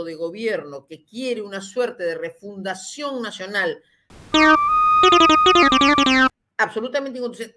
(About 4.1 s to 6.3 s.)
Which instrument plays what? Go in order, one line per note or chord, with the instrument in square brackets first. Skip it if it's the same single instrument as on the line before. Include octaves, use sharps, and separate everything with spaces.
[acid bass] D#4 [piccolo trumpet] D6
[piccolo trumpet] D#6
[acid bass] F#4
F4
E4
D#4
F#4
F4
C#4
[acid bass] C4 [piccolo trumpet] D6
[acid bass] C#4
D4
C#4
C4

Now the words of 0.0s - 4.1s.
de gobierno que quiere una suerte de refundación nacional